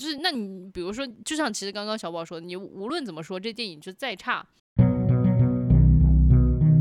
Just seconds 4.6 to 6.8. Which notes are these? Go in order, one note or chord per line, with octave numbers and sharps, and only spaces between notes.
B2 F#3
B2
F#3
B2
B1 D#3
B1
B2
D#3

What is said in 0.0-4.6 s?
就是那你比如说，就像其实刚刚小宝说的，你无论怎么说，这电影就再差。